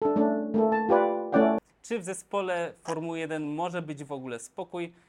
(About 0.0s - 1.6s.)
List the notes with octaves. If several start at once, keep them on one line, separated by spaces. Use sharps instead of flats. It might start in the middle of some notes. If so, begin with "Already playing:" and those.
D4 A4
A3 C#4 D4
A3 A#3 A4
A5
F4 G4 B4 D5
A3 C#4 E4 D5 F#5 G5